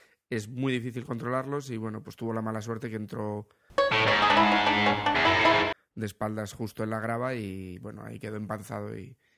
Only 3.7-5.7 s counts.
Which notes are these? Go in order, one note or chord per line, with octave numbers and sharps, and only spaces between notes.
C#5
A2
G#2 C#5
G#4
D4
E4
C#4
D4
C#4
D4
E2
F#2 E4
A2
G#2 E4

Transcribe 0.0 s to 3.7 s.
es muy difícil controlarlos y bueno, pues tuvo la mala suerte que entró